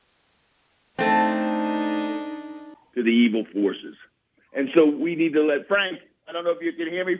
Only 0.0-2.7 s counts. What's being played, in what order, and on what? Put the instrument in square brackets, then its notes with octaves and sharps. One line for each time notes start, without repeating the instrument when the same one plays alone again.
[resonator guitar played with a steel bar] A3 C4 [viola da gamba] D4 D#4